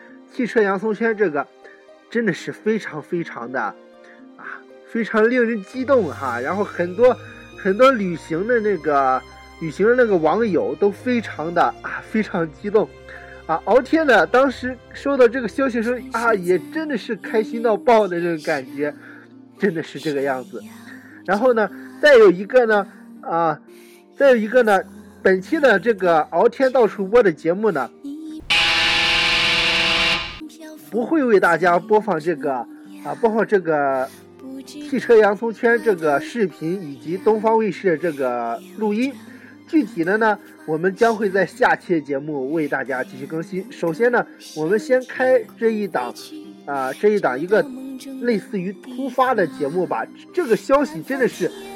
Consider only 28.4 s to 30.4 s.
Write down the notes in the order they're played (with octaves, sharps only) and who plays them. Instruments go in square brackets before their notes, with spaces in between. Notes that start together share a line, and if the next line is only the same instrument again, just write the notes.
[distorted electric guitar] E3 F3